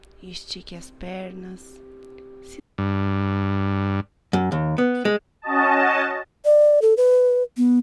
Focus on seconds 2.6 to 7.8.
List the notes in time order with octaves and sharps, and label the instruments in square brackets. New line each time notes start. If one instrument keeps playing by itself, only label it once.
[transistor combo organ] G2
[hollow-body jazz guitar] F#2
D#2
B3
G#3
[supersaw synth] C#4 F#4 D#5 A5
[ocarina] D5
A4
B4
B3